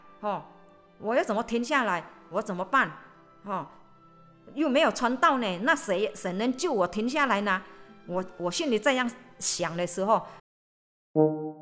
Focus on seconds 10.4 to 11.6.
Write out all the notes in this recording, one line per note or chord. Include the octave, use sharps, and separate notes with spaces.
D#3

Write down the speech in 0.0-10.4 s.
哦，我要怎么停下来？我怎么办？哦。又没有传道呢，那谁谁能救我停下来呢？我我心里这样想的时候，